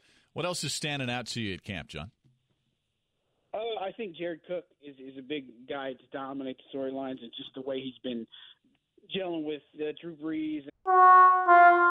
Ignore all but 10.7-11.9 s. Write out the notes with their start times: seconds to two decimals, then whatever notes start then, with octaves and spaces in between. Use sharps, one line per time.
10.88 F#4
11.48 F4